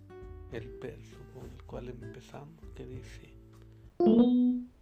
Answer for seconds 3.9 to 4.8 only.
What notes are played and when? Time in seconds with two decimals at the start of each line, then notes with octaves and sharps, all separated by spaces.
4.00 F4
4.06 A3
4.13 A#3
4.19 B3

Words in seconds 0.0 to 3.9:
el verso con el cual empezamos, que dice,